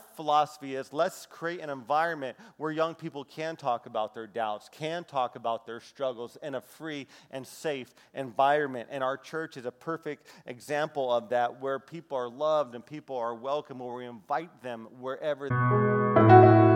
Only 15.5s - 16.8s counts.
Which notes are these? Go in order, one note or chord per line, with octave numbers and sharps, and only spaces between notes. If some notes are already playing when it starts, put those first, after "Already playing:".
Already playing: B2
G#3
A2 E4
F#4
E4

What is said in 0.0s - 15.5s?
philosophy is let's create an environment where young people can talk about their doubts, can talk about their struggles in a free and safe environment. And our church is a perfect example of that, where people are loved and people are welcome, where we invite them wherever